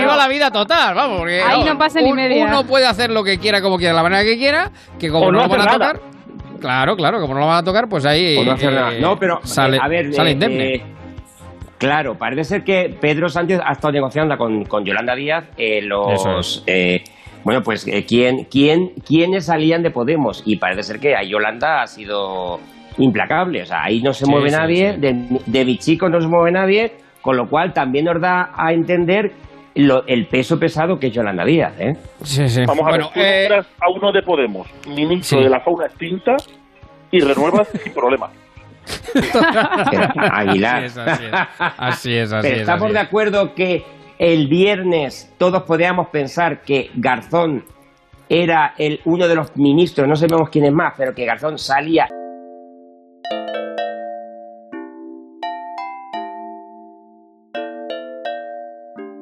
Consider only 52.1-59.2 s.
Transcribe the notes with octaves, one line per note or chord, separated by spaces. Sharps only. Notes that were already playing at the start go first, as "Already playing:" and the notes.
Already playing: C4 F4 A4 D5 F5
F5
A3 E4 A4 C5 E5
E5
B4 D5
D5 F5
C4 E4 G4
F5 A5
G5 B5
A3 E4 G4 F5 A5
B3 E4 A4 D5 F5
C5 E5
D5 F5
A3 D4 G4